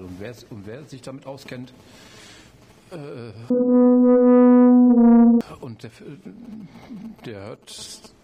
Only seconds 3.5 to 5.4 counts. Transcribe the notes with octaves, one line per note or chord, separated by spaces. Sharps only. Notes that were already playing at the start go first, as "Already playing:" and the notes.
Already playing: B3
B3
A#3